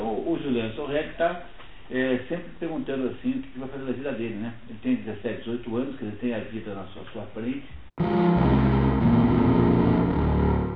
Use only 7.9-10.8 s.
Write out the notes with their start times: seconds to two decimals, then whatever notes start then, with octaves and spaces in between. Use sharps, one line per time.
8.00 F3 G#3
8.36 C2 F#3 G#3
9.01 G#1 E2 A#2
9.26 E1 A#1 F2
10.08 D1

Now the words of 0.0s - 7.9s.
o Juliano Sorreg está é, sempre perguntando assim o que vai fazer da vida dele, né? Ele tem 17, 18 anos, que ele tem a vida na sua, sua frente,